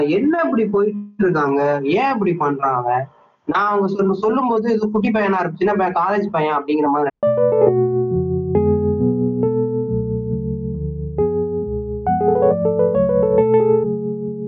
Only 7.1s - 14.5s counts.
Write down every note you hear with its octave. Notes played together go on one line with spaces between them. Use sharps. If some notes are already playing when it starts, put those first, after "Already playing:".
B2 A3 D5
B4
A4
G#4
B2 A3 F#4
F2 C#3 F3
F2 D3 G#3 B3 G#4
B2 F#3 B3
B2 G#3 B3 A4
C#2 B2 F#3 A3
D2 C#3 F#3 A3
D2 D3 F3
F#2 F3 B3 G#4
C#2 B2 G#3
F#2 F3 G#3 B3 F#5
G#4
A4
B4
C#5
G#2 F3 A3 D5
A4
B4
D2 C#3 F#3 A3 C#5
B4
A4
B2 A3 A4
A4
G#4
C#3 F#3 A3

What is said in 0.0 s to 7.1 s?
என்ன இப்படி போயிட்டு இருக்காங்க? ஏன் இப்படி பண்றான் அவன்? நான் அவங்க சொல்ல சொல்லும் போது இது குட்டி பையனா இருக்கு சின்ன பையன் காலேஜ் பையன் அப்படிங்கிற மாதிரி